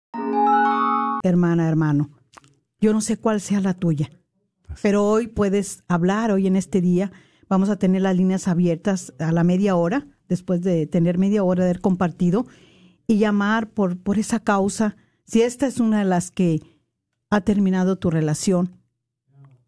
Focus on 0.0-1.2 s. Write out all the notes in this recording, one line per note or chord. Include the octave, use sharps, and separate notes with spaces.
A#3 C#4 G#4 A#5
G#5
E6
F#6
C#6
D#6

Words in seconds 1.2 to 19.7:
hermana, hermano. Yo no sé cuál sea la tuya, pero hoy puedes hablar, hoy en este día vamos a tener las líneas abiertas a la media hora, después de tener media hora de haber compartido, y llamar por, por esa causa, si esta es una de las que ha terminado tu relación,